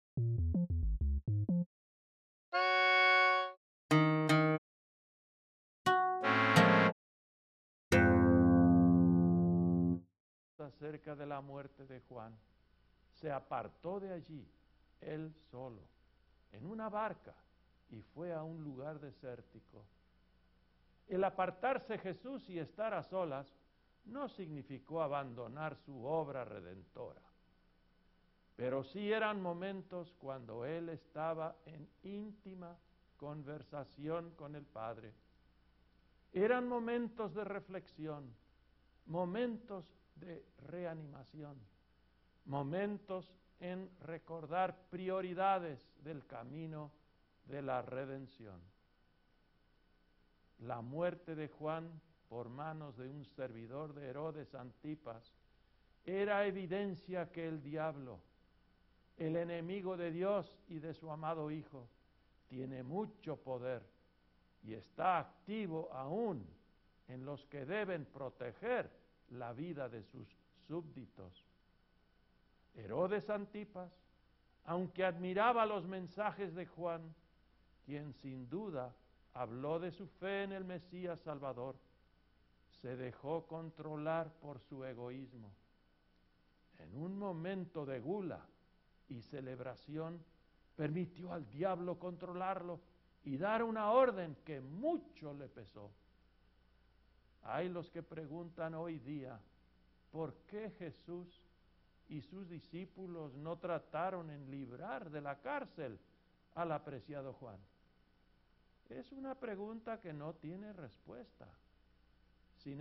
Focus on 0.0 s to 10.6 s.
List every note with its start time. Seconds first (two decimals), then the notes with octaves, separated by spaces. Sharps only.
0.17 A#2
0.38 E2
0.54 F3
0.70 E2
0.83 G#1
1.01 C#2
1.28 G#2
1.49 F3
2.55 F#4 C#5
3.91 D#3
4.29 D#3
5.86 F#4
6.23 A2 C4 C#4
6.56 F3 G#3 A#3
7.92 F2 G#2